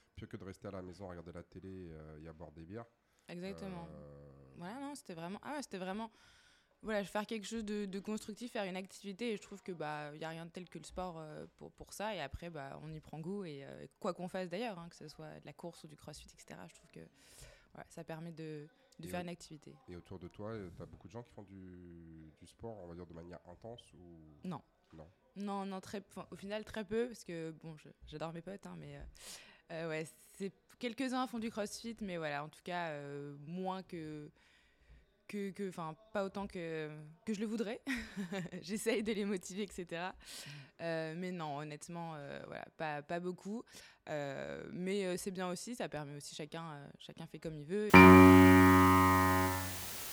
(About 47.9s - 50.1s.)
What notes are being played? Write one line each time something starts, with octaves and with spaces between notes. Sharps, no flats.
F#2 D7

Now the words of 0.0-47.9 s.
que de rester à la maison à regarder la télé euh, et à boire des bières. Exactement. Voilà, non, c'était vraiment. Ah ouais, c'était vraiment. Voilà, faire quelque chose de, de constructif, faire une activité, et je trouve que bah il y a rien de tel que le sport euh, pour, pour ça. Et après, bah on y prend goût et euh, quoi qu'on fasse d'ailleurs, hein, que ce soit de la course ou du crossfit, etc. Je trouve que voilà, ça permet de, faire une activité. Et autour de toi, tu as beaucoup de gens qui font du, du sport, on va dire de manière intense ou Non. Non. Non, non, très, au final très peu, parce que bon, j'adore mes potes, hein, mais euh, euh, ouais, c'est quelques-uns font du crossfit, mais voilà, en tout cas euh, moins que que, que- enfin, pas autant que, que je le voudrais. J'essaye de les motiver, etc. Euh, mais non, honnêtement, euh, voilà, pas, pas beaucoup. Euh, mais c'est bien aussi, ça permet aussi chacun, chacun fait comme il veut.